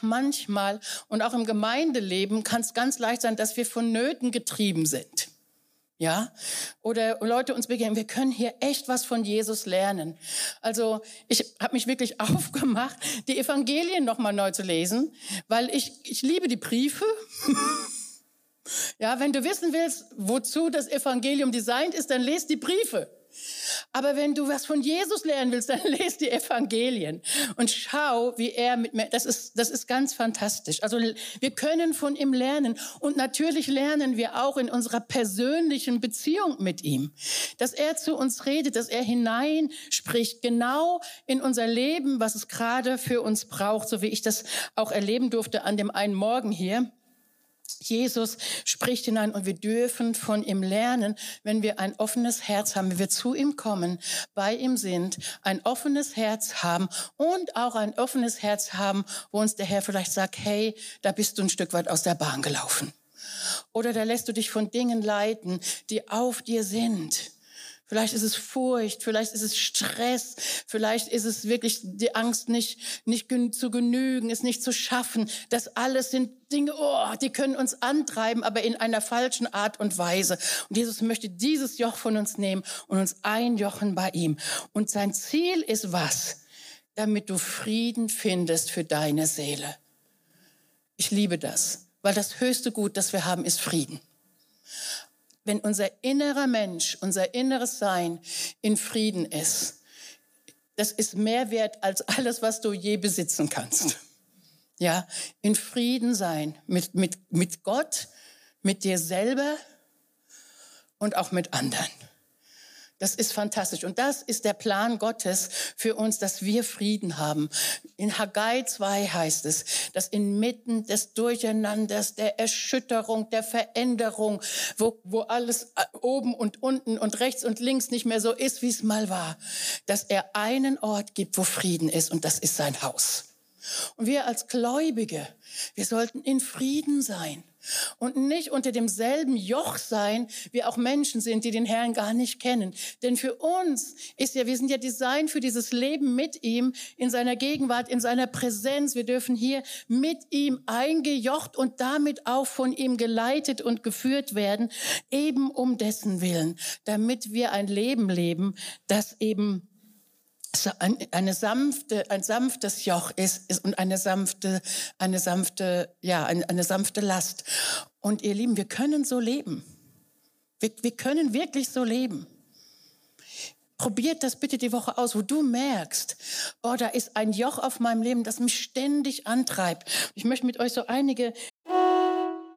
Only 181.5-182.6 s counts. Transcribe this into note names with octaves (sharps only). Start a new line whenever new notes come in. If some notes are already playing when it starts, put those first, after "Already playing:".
E4 F#4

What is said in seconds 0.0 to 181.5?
manchmal und auch im Gemeindeleben kann es ganz leicht sein, dass wir von Nöten getrieben sind ja, oder Leute uns begegnen. Wir können hier echt was von Jesus lernen. Also ich habe mich wirklich aufgemacht, die Evangelien noch mal neu zu lesen, weil ich ich liebe die Briefe. ja, wenn du wissen willst, wozu das Evangelium designt ist, dann lest die Briefe. Aber wenn du was von Jesus lernen willst, dann lest die Evangelien und schau, wie er mit mir, das ist, das ist ganz fantastisch. Also wir können von ihm lernen und natürlich lernen wir auch in unserer persönlichen Beziehung mit ihm, dass er zu uns redet, dass er hineinspricht, genau in unser Leben, was es gerade für uns braucht, so wie ich das auch erleben durfte an dem einen Morgen hier. Jesus spricht hinein und wir dürfen von ihm lernen, wenn wir ein offenes Herz haben, wenn wir zu ihm kommen, bei ihm sind, ein offenes Herz haben und auch ein offenes Herz haben, wo uns der Herr vielleicht sagt, hey, da bist du ein Stück weit aus der Bahn gelaufen. Oder da lässt du dich von Dingen leiten, die auf dir sind Vielleicht ist es Furcht, vielleicht ist es Stress, vielleicht ist es wirklich die Angst, nicht, nicht zu genügen, es nicht zu schaffen. Das alles sind Dinge, oh, die können uns antreiben, aber in einer falschen Art und Weise. Und Jesus möchte dieses Joch von uns nehmen und uns einjochen bei ihm. Und sein Ziel ist was? Damit du Frieden findest für deine Seele. Ich liebe das, weil das höchste Gut, das wir haben, ist Frieden wenn unser innerer Mensch, unser inneres Sein in Frieden ist, das ist mehr wert als alles, was du je besitzen kannst. Ja, in Frieden sein mit, mit, mit Gott, mit dir selber und auch mit anderen. Das ist fantastisch. Und das ist der Plan Gottes für uns, dass wir Frieden haben. In Haggai 2 heißt es, dass inmitten des Durcheinanders, der Erschütterung, der Veränderung, wo, wo alles äh, oben und unten und rechts und links nicht mehr so ist, wie es mal war, dass er einen Ort gibt, wo Frieden ist und das ist sein Haus. Und wir als Gläubige, wir sollten in Frieden sein und nicht unter demselben Joch sein, wie auch Menschen sind, die den Herrn gar nicht kennen. Denn für uns ist ja, wir sind ja designt für dieses Leben mit ihm, in seiner Gegenwart, in seiner Präsenz. Wir dürfen hier mit ihm eingejocht und damit auch von ihm geleitet und geführt werden, eben um dessen Willen, damit wir ein Leben leben, das eben eine sanfte, ein sanftes Joch ist, ist und eine sanfte, eine sanfte, ja, eine, eine sanfte Last. Und ihr Lieben, wir können so leben. Wir, wir können wirklich so leben. Probiert das bitte die Woche aus, wo du merkst, oh, da ist ein Joch auf meinem Leben, das mich ständig antreibt. Ich möchte mit euch so einige